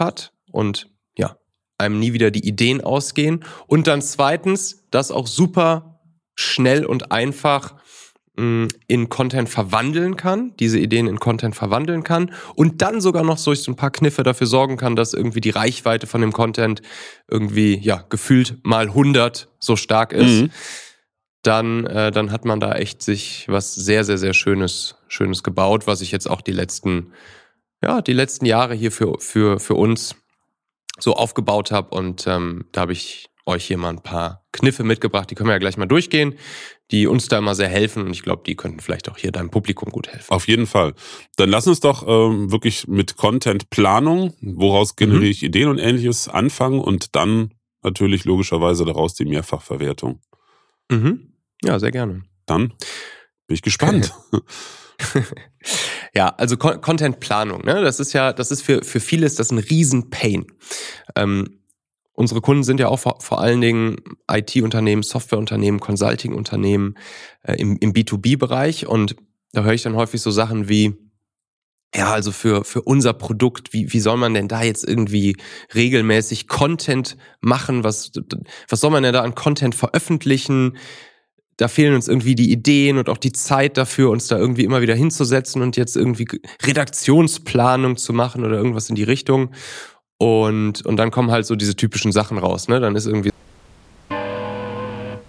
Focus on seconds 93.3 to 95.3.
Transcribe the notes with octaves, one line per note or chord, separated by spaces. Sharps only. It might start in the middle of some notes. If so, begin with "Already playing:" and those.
G#2 B2 D4 B4 G#5 A5 C6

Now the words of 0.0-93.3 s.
hat und einem nie wieder die Ideen ausgehen. Und dann zweitens, das auch super schnell und einfach mh, mm, in Content verwandeln kann, diese Ideen in Content verwandeln kann und dann sogar noch durch so ein paar Kniffe dafür sorgen kann, dass irgendwie die Reichweite von dem Content irgendwie, ja, gefühlt mal 100 so stark ist. Mhm. Dann, äh, dann hat man da echt sich was sehr, sehr, sehr Schönes, Schönes gebaut, was ich jetzt auch die letzten, ja, die letzten Jahre hier für, für, für uns so aufgebaut habe. Und ähm, da habe ich euch hier mal ein paar Kniffe mitgebracht. Die können wir ja gleich mal durchgehen, die uns da immer sehr helfen. Und ich glaube, die könnten vielleicht auch hier deinem Publikum gut helfen. Auf jeden Fall. Dann lass uns doch ähm, wirklich mit Content-Planung, woraus generiere mhm. ich Ideen und ähnliches, anfangen und dann natürlich logischerweise daraus die Mehrfachverwertung. Mhm. Ja, sehr gerne. Dann bin ich gespannt. ja, also Con Content-Planung, ne? das ist ja, das ist für, für viele ist das ein Riesen-Pain. Ähm, unsere Kunden sind ja auch vor, vor allen Dingen IT-Unternehmen, Softwareunternehmen, Consulting-Unternehmen äh, im, im B2B-Bereich und da höre ich dann häufig so Sachen wie, ja, also für, für unser Produkt, wie, wie soll man denn da jetzt irgendwie regelmäßig Content machen? Was, was soll man denn da an Content veröffentlichen? Da fehlen uns irgendwie die Ideen und auch die Zeit dafür, uns da irgendwie immer wieder hinzusetzen und jetzt irgendwie Redaktionsplanung zu machen oder irgendwas in die Richtung. Und, und dann kommen halt so diese typischen Sachen raus, ne? Dann ist irgendwie